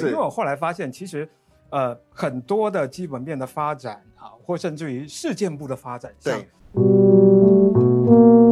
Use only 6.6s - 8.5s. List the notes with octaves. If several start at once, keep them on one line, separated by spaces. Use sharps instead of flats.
B2 G3
F#3
A3
B2
B2 A#3